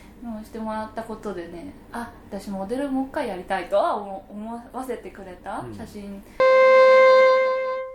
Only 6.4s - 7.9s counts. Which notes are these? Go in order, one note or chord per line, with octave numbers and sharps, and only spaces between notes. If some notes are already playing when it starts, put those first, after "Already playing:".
Already playing: C5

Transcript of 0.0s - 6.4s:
もうしてもらったことでねあ私モデルもう一回やりたいとは思思わせてくれたうん。写真